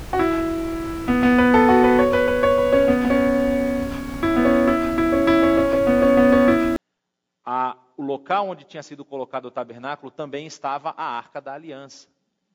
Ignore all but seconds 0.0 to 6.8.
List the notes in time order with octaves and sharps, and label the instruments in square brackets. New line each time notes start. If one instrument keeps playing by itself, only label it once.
[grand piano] F#4
E4
B3
B3
B4
A4
F#4
B4
C#5
B4
B4
C#5
B4
C#4
B3
B3
C#4
E4
B3
C#4
E4
E4
C#4
E4
C#4
C#4
C#4
B3
C#4
B3
C#4
E4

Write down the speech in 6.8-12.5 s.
A, o local onde tinha sido colocado o tabernáculo também estava a arca da aliança.